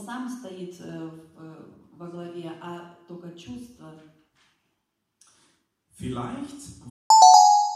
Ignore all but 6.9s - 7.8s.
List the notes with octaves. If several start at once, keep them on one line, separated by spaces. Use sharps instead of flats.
A5
F#5
G#5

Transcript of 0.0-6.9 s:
сам стоит э, в- э, во главе, а только чувства, Vielleicht